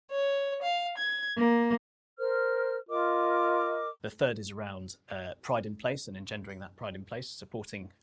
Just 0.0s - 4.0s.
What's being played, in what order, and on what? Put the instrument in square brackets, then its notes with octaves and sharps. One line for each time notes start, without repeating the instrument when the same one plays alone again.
[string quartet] C#5
F5
G#6
A#3
[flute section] A#4 C5 F6
[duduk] F4 [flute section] A#4 D#5 D6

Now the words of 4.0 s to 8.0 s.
The third is around uh, pride in place and engendering that pride in place, supporting